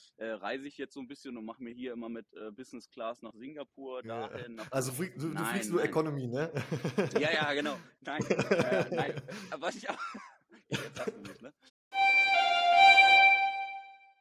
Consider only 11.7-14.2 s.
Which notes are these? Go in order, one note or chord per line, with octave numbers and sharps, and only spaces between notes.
G5
F5
G5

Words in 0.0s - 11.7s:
äh, reise ich jetzt so ein bisschen und mache mir hier immer mit äh, Business Class nach Singapur, Ja. dahin, nach Also du, du Nein, fliegst nur nein. Economy, ne? Ja, ja, genau. Nein, äh, nein. Was ich auch. Jetzt hast du mich, ne?